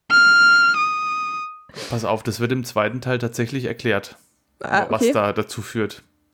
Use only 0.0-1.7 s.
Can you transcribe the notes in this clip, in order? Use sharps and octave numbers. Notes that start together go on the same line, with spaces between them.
F6
D#6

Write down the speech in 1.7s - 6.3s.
Pass auf, das wird im zweiten Teil tatsächlich erklärt, ah, okay. was da dazu führt.